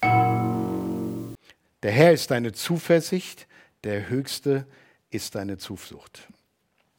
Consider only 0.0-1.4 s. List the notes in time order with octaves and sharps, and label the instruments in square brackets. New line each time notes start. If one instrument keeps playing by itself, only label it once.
[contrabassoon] F#1 [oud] A#2 E4 [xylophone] F#5